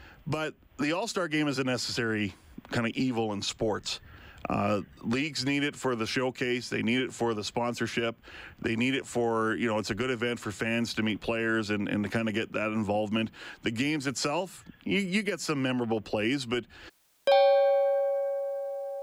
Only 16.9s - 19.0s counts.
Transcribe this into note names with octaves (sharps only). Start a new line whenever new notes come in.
C#5 G5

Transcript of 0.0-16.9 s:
but the All Star game is a necessary kind of evil in sports. Uh, leagues need it for the showcase. They need it for the sponsorship. They need it for, you know, it's a good event for fans to meet players and, and to kind of get that involvement. The games itself, you, you get some memorable plays, but